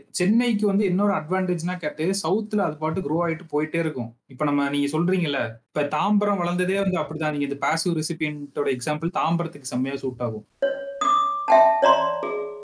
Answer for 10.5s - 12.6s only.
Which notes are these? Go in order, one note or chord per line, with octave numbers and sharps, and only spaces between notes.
C#5
D6 D#6
E5 G5 A5
C#5 D5 A#5 C6
G#4